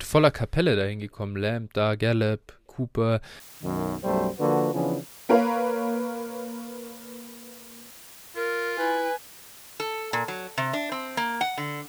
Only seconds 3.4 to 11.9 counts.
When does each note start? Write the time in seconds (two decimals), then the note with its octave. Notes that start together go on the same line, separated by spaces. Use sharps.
3.62 B1 F#2 D#3
4.04 B1 F#2 G3 A3 C5
4.39 D3 F3 A#3 F#4 B4
4.74 C#3 E3 F3 B3 C#4 D4
5.29 A#3 A#4 B4 C#5 F5
8.35 F4 A#4
8.79 E4 B4 G#5
9.80 A4
10.13 A#2
10.28 F#3
10.58 C3
10.73 D4
10.92 C4
11.17 A#3
11.41 F#5
11.58 D3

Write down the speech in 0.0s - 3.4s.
voller Kapelle dahin gekommen. Lamb da, Gallup, Cooper,